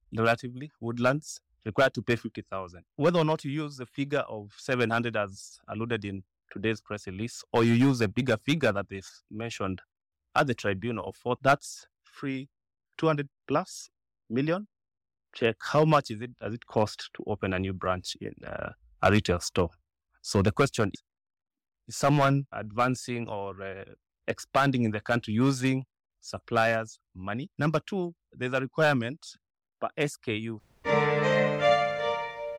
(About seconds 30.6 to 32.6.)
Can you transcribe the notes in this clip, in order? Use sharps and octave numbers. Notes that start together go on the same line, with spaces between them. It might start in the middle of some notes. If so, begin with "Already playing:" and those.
D3 G#3 D4 A#4 D5
C5 D#5
D5 F5
A#4 D5